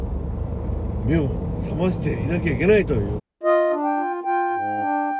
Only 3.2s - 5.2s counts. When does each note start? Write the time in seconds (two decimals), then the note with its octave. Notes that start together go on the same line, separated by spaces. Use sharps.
3.43 F4 D#5
3.70 D4
3.84 G5
3.97 F4
4.24 F4 G5
4.50 G#2
4.78 D4